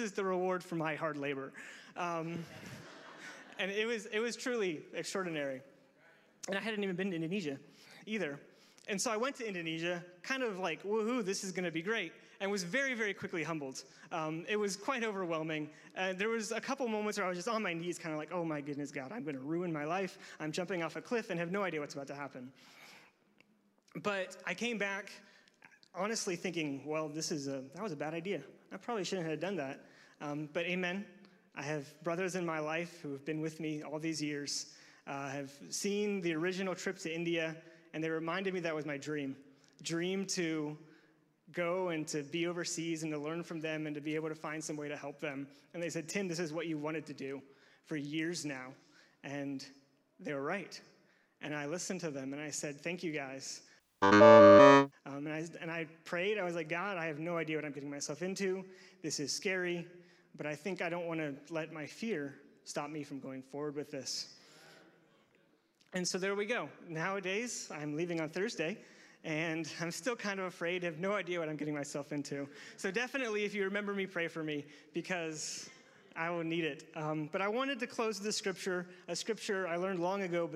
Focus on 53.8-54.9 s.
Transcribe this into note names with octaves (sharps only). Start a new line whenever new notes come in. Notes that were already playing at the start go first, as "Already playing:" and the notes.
G2
G#2
A2 D5
G#2
C#3